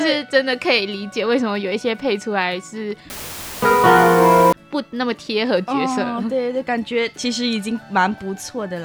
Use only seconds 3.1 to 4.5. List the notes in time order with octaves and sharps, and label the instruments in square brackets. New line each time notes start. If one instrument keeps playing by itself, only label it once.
[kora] B3 G#4 A#4
[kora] F3 F#4 [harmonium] F4 A#4 F#5
[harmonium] E4 A#4 C5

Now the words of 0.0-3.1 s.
就是真的可以理解为什么有一些配出来是